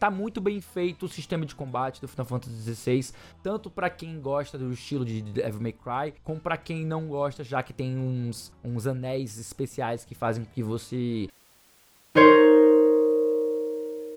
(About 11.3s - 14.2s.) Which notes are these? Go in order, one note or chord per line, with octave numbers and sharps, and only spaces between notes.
D#4 A#4 C5 C#5